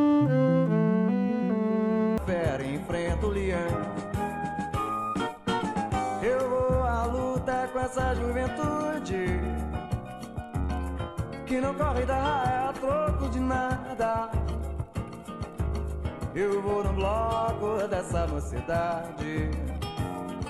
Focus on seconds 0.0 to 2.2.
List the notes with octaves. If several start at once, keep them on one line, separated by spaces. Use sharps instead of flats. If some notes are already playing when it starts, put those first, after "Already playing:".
Already playing: D4
C3
D3 C4
E3
E3 A3
F#3
G3 B3
A3
F#3
G3 A3
G3
F#3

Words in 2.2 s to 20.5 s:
fera e enfrenta o leão Eu vou à luta com essa juventude Que não corre da raia a troco de nada Eu vou no bloco dessa mocidade